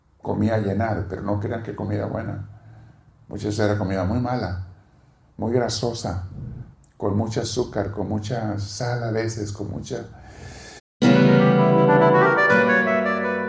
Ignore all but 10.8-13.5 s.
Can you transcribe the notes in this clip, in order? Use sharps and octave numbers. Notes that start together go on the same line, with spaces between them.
D2 C#3 E3 G3 B3 A#4
B4
A#4
G4
E4
E4
D4
E4
F#4
G4
A#4
D5
G2 F#3 A#3 B4
C#5
E5
D5
B4